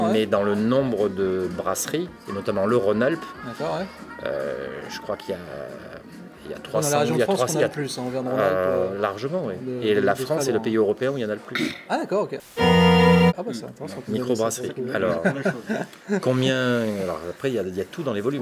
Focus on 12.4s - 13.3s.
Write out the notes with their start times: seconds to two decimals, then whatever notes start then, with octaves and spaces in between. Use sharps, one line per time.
12.57 F2 B3 A#4 F6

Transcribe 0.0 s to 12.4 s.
mais dans le nombre de brasseries, et notamment le Rhône-Alpes, ouais. euh, je crois qu'il y a, il y a Dans 300, la région il y a France, 300, on a le plus, hein, Rhône-Alpes. Euh, euh. largement, oui. Et la France est le pays européen où il y en a le plus. Ah d'accord, ok.